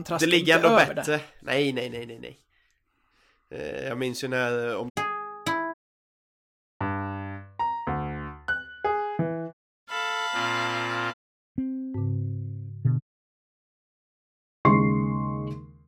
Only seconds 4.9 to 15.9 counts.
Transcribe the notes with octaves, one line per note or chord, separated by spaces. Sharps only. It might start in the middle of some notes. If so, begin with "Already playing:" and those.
G#4
E4
G2
A#5
D2
F#6
G#4
E3
A4 F5 A5 B5
A#2 C4 F4
C4
G#2 C#3
B2 D3
D#2 C#3 G#3 C6 C#6 C7